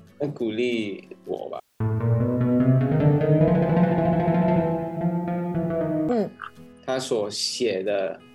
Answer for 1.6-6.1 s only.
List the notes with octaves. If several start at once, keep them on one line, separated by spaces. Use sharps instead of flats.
A2
A#2
B2
B2
C3
C#3
D#3
D3
D#3
E3
F3
E3
F3
E3
F3
E3
F3
E3
F3
E3
F3
E3
F3
E3
F3
E3
F3
F3
E3
E3
D#3